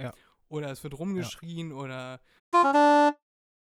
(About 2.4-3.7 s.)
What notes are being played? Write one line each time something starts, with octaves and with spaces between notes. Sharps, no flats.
F4
C#4
D4